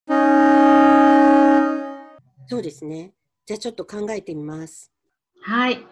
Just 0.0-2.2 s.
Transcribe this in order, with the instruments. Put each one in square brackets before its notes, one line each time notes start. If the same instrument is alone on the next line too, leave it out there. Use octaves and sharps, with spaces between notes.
[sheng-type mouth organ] C#4 D#4